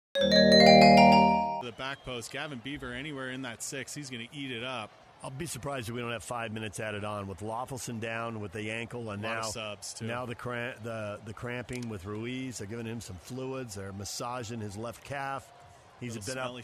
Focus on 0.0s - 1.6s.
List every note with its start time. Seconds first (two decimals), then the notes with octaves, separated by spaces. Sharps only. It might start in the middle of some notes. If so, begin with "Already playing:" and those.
0.15 C#5
0.20 D#2 D#3 G3 C5
0.32 D#5
0.36 C#5
0.52 D#5
0.60 F5
0.66 D#5 G5
0.81 F5 G#5
0.97 G5 A#5
1.12 G5 A#5